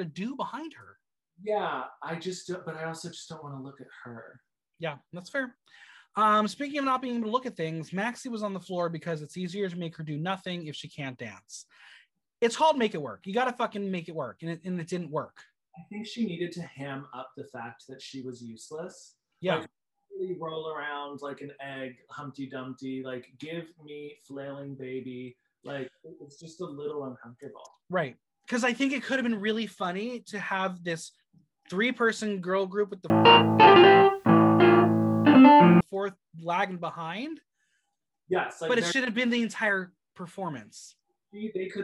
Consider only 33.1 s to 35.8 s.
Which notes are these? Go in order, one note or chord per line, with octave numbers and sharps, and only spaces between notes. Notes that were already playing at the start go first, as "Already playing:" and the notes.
Already playing: A2 E3
A#4
A4
F4
G4
F4
G4
A2 E3
F4
D4
C4
D4
A2 F3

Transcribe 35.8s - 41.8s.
fourth lagging behind, Yes, like but it should have been the entire performance. they could